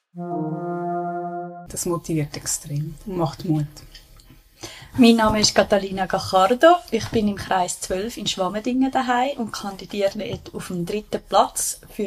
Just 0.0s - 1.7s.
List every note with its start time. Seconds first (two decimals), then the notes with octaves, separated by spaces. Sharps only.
0.15 F3
0.32 D#3
0.49 F3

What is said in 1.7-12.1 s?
Das motiviert extrem und macht Mut. Mein Name ist Catalina Gachardo. Ich bin im Kreis 12 in Schwammendingen daheim und kandidiere auf dem dritten Platz für